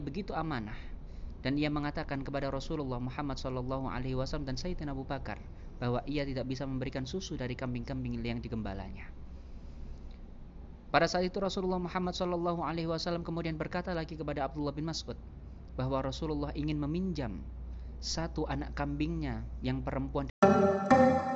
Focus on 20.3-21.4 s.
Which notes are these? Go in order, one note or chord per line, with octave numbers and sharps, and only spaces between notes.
G3
C4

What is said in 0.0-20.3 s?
begitu amanah dan ia mengatakan kepada Rasulullah Muhammad Shallallahu Alaihi Wasallam dan Sayyidina Abu Bakar bahwa ia tidak bisa memberikan susu dari kambing-kambing yang digembalanya. Pada saat itu Rasulullah Muhammad Shallallahu Alaihi Wasallam kemudian berkata lagi kepada Abdullah bin Mas'ud bahwa Rasulullah ingin meminjam satu anak kambingnya yang perempuan